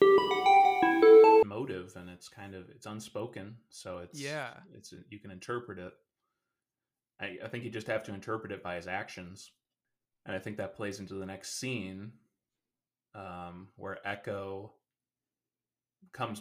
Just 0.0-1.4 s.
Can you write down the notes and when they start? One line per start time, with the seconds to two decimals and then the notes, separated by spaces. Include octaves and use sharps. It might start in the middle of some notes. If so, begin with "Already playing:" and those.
0.02 G4
0.18 B5
0.31 F#5
0.46 G5
0.65 F#5
0.83 E4
1.02 A4
1.24 A5